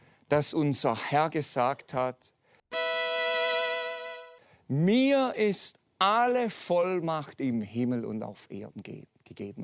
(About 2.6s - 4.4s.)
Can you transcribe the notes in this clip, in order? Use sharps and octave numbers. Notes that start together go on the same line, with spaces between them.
B4 E5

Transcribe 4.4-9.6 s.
mir ist alle Vollmacht im Himmel und auf Erden gegeben.